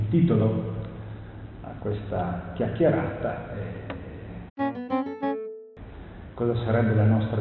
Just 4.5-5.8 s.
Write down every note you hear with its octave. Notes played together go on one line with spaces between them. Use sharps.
A#2 C#4
B3
C4 C#4
A4
A3 C#4